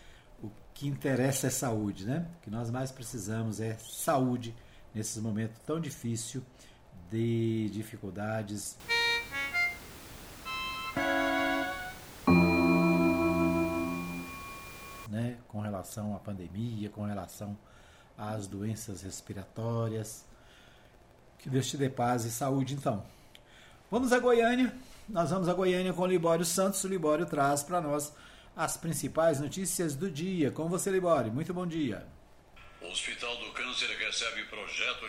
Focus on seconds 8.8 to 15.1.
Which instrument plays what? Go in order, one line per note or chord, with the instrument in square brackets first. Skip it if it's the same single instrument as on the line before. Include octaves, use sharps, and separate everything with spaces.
[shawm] A#4
C#4
F5
[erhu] C6 [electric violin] E6
[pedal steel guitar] C#4 E4 [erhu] C#5 [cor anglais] F5 [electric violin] F#5
[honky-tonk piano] F2 [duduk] E4 [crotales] C#6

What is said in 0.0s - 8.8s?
o que interessa é saúde, né? O que nós mais precisamos é saúde nesse momento tão difícil de dificuldades